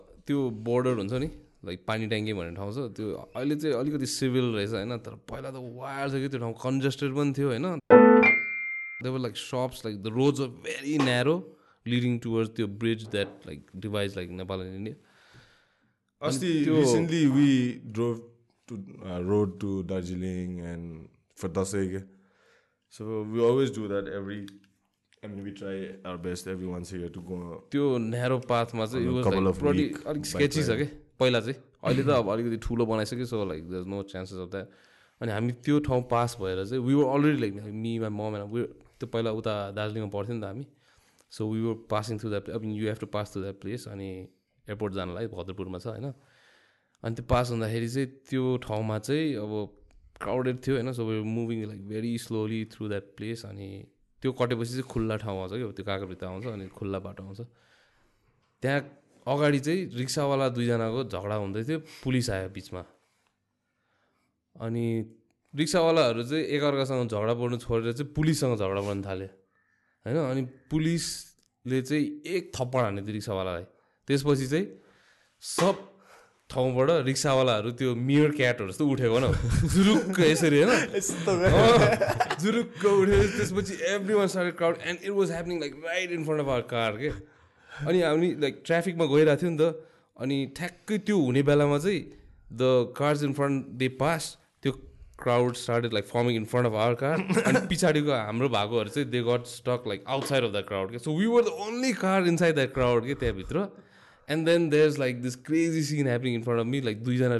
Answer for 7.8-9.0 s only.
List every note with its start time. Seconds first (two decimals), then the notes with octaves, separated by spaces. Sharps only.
7.90 A3 B3 A4 B4
8.23 C7 D7